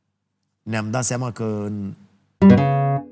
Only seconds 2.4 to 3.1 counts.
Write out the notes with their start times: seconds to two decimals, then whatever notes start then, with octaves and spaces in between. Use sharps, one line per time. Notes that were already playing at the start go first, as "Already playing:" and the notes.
2.42 G3
2.49 B2
2.57 C#3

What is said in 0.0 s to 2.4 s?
ne-am dat seama că în